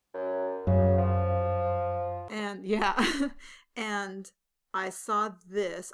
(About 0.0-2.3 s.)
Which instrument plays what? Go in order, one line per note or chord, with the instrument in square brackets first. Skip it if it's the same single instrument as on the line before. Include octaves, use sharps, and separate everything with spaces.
[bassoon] F#2
[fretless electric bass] F#2 [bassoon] C#3
[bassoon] F3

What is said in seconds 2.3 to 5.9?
And yeah, and I saw this.